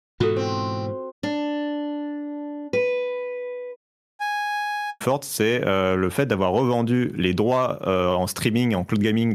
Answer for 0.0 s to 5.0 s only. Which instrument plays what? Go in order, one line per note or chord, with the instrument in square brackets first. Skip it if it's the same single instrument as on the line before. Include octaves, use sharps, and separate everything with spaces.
[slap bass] G#2 B2 E3 [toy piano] F4 A4 [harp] F#4
[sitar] C4
[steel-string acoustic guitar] D4
B4
[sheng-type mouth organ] G#5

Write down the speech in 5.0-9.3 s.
forte, c'est euh, le fait d'avoir revendu les droits euh, en streaming, en cloud gaming